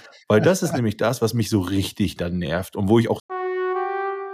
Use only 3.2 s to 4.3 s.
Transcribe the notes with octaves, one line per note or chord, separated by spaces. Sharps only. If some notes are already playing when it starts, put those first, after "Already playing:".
F#4
G4